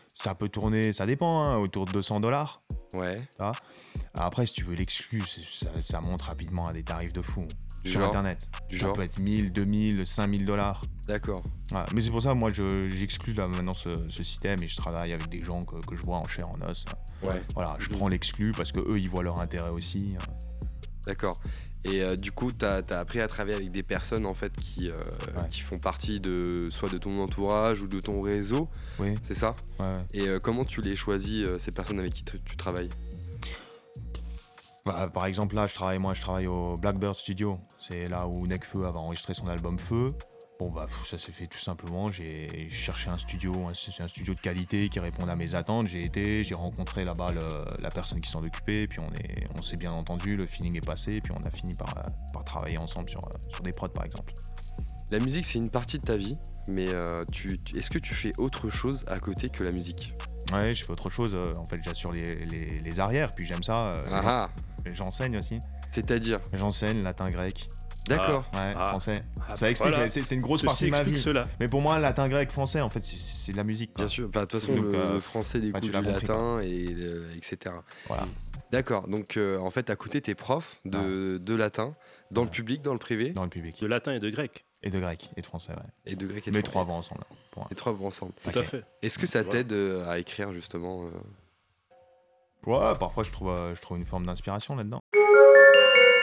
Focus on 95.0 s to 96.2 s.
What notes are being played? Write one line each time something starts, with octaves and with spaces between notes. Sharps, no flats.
G#4 C#7
C#5 F6
C#5 A6
C5 F7
B4 C#7